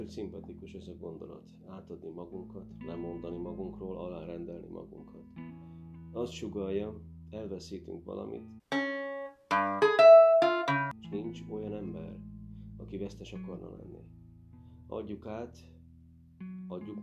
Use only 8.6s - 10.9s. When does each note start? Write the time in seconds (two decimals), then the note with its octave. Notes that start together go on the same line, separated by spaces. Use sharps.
8.72 C#4
9.51 G2
9.82 G#4
9.99 E5
10.42 F4
10.68 C#3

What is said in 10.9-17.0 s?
és nincs olyan ember, aki vesztes akarna lenni. Adjuk át, adjuk